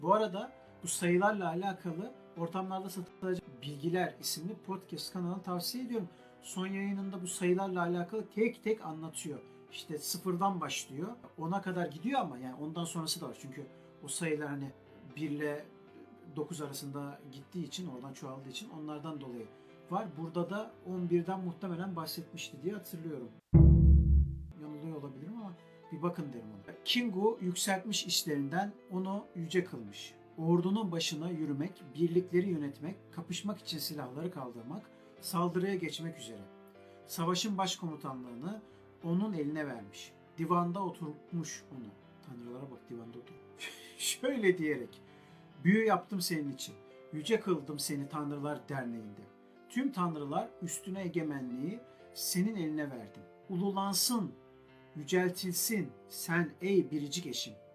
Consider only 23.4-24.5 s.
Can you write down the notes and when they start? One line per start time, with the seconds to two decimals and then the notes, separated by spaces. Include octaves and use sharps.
23.54 D1 G#1 C#2 E3